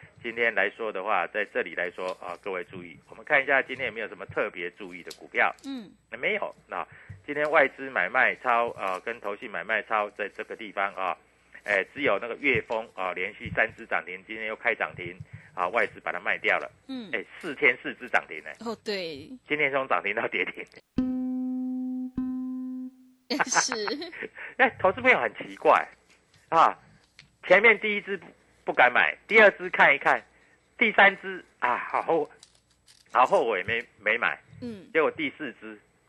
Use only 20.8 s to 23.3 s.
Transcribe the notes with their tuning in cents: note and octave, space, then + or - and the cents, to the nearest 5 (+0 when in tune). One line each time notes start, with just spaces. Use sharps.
C4 -45
C4 -35